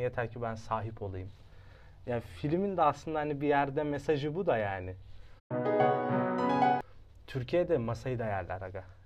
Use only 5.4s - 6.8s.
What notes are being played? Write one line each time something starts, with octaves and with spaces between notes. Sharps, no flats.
B2 B3 D#4
D#4 G#4
B2 B3 C#5 F#5
B2 F#3 B3
C#3 B3 B5
G#5
F#5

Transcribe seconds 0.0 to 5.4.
Yeter ki ben sahip olayım. Yani filmin de aslında hani bir yerde mesajı bu da yani.